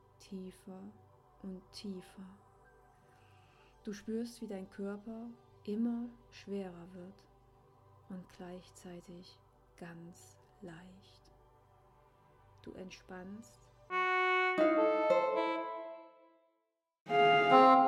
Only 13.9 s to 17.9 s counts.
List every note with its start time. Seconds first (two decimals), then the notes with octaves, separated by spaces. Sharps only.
13.91 F#4
14.58 D#4 E4 F5
14.78 A4
15.10 C5
15.36 E4
17.10 G#4 F5
17.51 C4